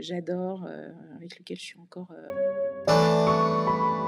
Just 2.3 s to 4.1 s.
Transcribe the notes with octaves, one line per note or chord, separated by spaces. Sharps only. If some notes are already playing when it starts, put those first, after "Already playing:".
Already playing: C#5
E3 A3 D4 D5
C#6
B5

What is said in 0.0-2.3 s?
j'adore, avec lequel je suis encore